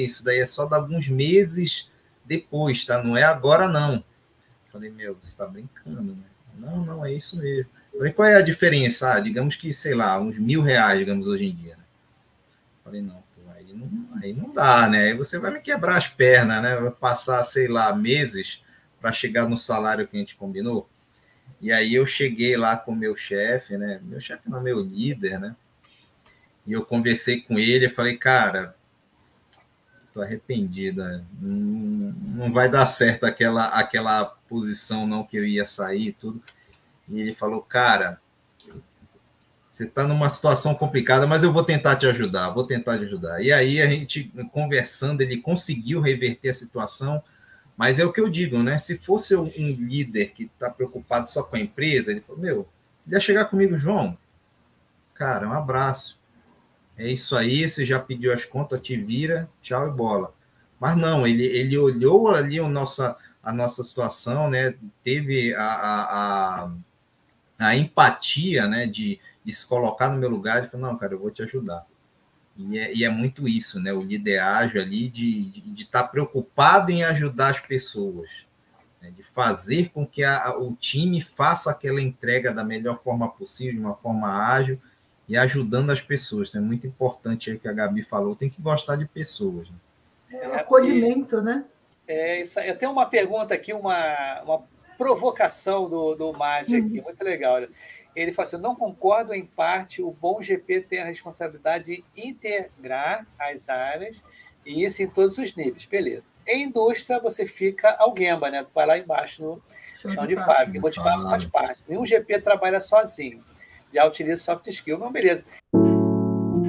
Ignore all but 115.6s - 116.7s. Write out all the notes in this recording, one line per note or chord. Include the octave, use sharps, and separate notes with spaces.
A2 F#3 A3 C#4 E4
F3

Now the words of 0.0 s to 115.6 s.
Isso daí é só de alguns meses depois, tá? Não é agora, não. Falei, meu, você está brincando, né? Não, não, é isso mesmo. Falei, qual é a diferença? Ah, digamos que, sei lá, uns mil reais, digamos, hoje em dia. Né? Falei, não, pô, aí não, aí não dá, né? Aí você vai me quebrar as pernas, né? Vai passar, sei lá, meses para chegar no salário que a gente combinou. E aí eu cheguei lá com meu chefe, né? Meu chefe não, meu líder, né? E eu conversei com ele e falei, cara, tô arrependida, não, não vai dar certo aquela, aquela posição não que eu ia sair tudo. E ele falou, cara, você está numa situação complicada, mas eu vou tentar te ajudar, vou tentar te ajudar. E aí a gente conversando, ele conseguiu reverter a situação, mas é o que eu digo, né? Se fosse um líder que está preocupado só com a empresa, ele falou: Meu, ia chegar comigo, João. Cara, um abraço. É isso aí, você já pediu as contas, te vira, tchau e bola. Mas não, ele, ele olhou ali a nossa, a nossa situação, né? Teve a, a, a, a empatia, né? De, de se colocar no meu lugar e falou: Não, cara, eu vou te ajudar. E é, e é, muito isso, né? O líder ágil ali de estar de, de tá preocupado em ajudar as pessoas, né? de fazer com que a, o time faça aquela entrega da melhor forma possível, de uma forma ágil e ajudando as pessoas. É muito importante aí que a Gabi falou, tem que gostar de pessoas. Né? É o acolhimento, né? É isso. Eu tenho uma pergunta aqui, uma, uma provocação do, do Madi aqui, uhum. muito legal. Olha ele fala assim: não concordo em parte, o bom GP tem a responsabilidade de integrar as áreas, e isso em todos os níveis, beleza. Em indústria, você fica alguemba, né? Tu vai lá embaixo no chão, chão de, de fábrica. Vou te falar, faz parte. Nenhum GP trabalha sozinho. Já utiliza soft skill. Não, beleza.